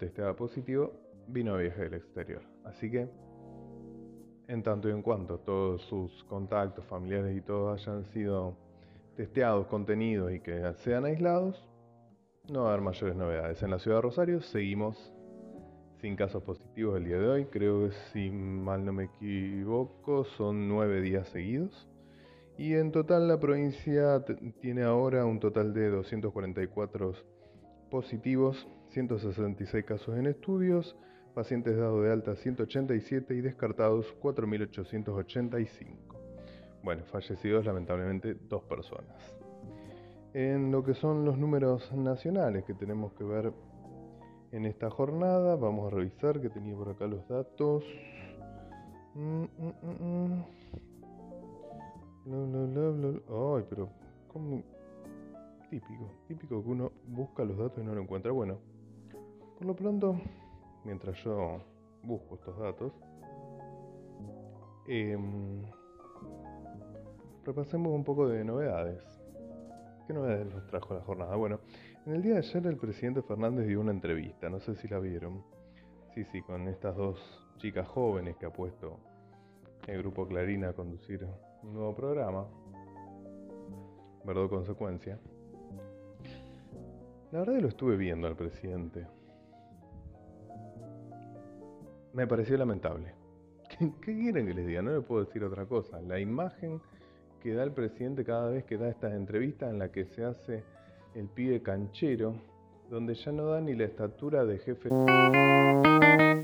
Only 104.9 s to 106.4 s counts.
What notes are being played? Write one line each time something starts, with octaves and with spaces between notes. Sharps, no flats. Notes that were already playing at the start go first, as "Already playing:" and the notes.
Already playing: C3
F#4
C#3 F4
D#3 D#4
D4
D#4